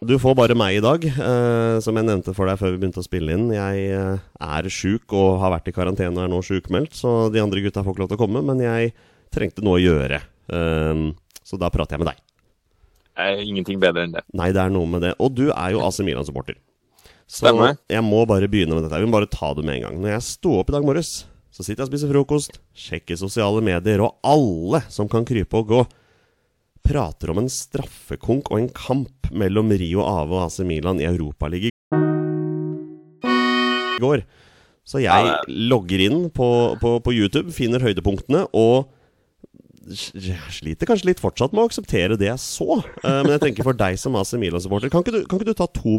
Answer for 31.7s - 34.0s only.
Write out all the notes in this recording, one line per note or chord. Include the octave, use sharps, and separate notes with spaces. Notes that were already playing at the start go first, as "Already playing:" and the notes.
D#3 D#4 F#4
B3 F#4 D#5